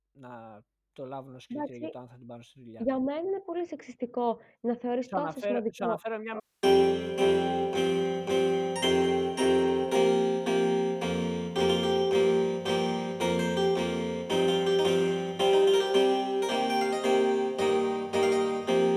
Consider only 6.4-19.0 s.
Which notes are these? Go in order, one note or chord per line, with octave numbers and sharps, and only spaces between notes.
F2 C3 G3 C4 G5
F2 C3 G3 C4
G2 F3 C4
G2 F3 C4
A#5
F2 C3 D#3 C4 C6
F2 C3 D#3 C4 A#5
C3 F3 A#3 A#4
C3 F3 A#3
F2 F3 A#3
F2 F3 A#3 G4
F4
G4
G2 F3 A#3
G2 F3 A#3 G4
F2 F3 A#3 A#4
C5
G4
F2 F3 A#3
G2 F3 C4 D#4
F4
G4
D#4
G2 F3 C4 F4
C3 G3 C4 F4
D#4
F4
A#4
G4
C3 G3 C4 G4
A#4
C3 D#3 A#3 G4
G5
F5
D#5
C3 D#3 A#3 C5
G2 D#3 A#3 D#5
G2 D#3 A#3 D#5
F5
D#5
C3 F3 A#3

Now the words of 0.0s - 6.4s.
να το λάβουν ως κριτήριο για Εντάξει, το αν θα την πάρουν στη δουλειά. για μένα είναι πολύ σεξιστικό να θεωρείς Σου τόσο αναφέρω, σου σημαντικό. αναφέρω μια Όχι.